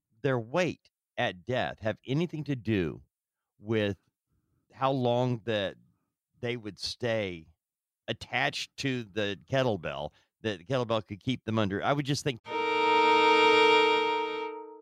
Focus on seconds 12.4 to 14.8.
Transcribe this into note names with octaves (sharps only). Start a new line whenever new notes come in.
D#4 A4 A#4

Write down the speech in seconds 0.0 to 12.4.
their weight at death have anything to do with how long that they would stay attached to the kettlebell that the kettlebell could keep them under i would just think